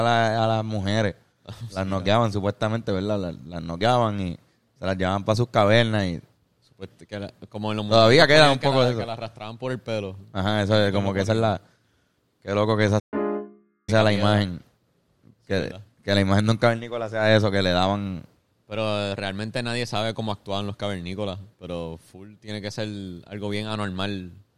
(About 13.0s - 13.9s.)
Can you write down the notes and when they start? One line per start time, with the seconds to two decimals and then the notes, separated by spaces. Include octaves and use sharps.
13.13 G#3 D4 F4 G#4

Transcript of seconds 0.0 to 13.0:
la- a las mujeres. Las noqueaban supuestamente, ¿verdad? Las, las noqueaban y se las llevaban para sus cavernas y... Que la- como en los Todavía queda un que poco la- de eso. Que la arrastraban por el pelo. Ajá, eso es como que esa es la... Qué loco que esa